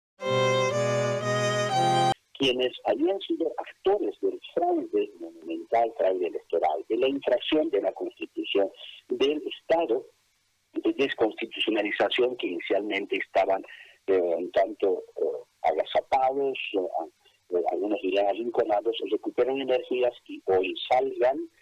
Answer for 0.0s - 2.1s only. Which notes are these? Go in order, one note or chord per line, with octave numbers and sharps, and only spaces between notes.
B2 G3 C5
B2 G#3 D5
B2 G#3 D#5
C3 F3 G#3 G5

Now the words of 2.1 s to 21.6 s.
quienes habían sido actores del fraude monumental, fraude electoral, de la infracción de la Constitución, del Estado de desconstitucionalización que inicialmente estaban un tanto eh, agazapados, eh, algunos dirían arrinconados, recuperan energías y hoy salgan